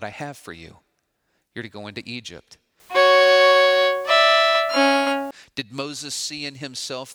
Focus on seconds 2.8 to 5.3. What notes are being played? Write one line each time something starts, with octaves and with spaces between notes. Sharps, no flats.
F#4 C#5
D5 E5
C#4 F6